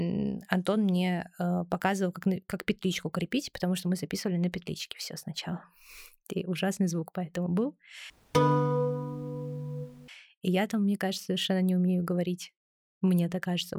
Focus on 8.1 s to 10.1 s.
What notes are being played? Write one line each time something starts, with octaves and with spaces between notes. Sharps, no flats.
D3 B3 B4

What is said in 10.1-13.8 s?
И я там, мне кажется, совершенно не умею говорить. Мне так кажется.